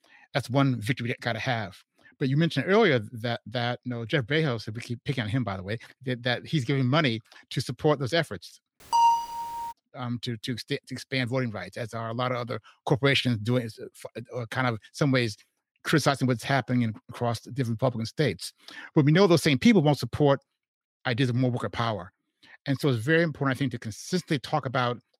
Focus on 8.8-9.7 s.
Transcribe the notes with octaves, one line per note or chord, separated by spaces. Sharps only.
A#5